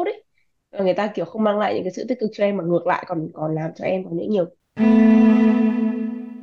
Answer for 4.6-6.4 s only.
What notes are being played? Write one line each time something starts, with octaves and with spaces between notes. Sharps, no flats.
A3 B3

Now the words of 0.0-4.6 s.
ấy. Và người ta, kiểu, không mang lại những cái sự tích cực cho em, mà ngược lại còn còn làm cho em có những nhiều,